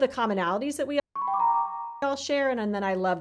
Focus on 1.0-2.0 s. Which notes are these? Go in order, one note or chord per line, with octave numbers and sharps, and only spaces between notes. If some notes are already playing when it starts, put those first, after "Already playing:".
C#6
B5
G5
D6
A#5